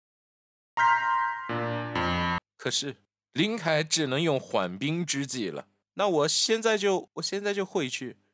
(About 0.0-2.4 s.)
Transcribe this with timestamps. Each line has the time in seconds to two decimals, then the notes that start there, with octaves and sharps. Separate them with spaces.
0.77 A#5 C6 F6 G6 B6
1.49 A#2 D4
1.95 F2